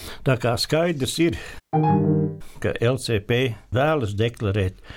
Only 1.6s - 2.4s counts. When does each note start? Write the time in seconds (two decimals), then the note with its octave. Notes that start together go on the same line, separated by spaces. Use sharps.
1.73 D#3 G5
1.83 G#5
1.88 G2
2.04 D#3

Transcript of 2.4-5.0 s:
ka LCP vēlas deklarēt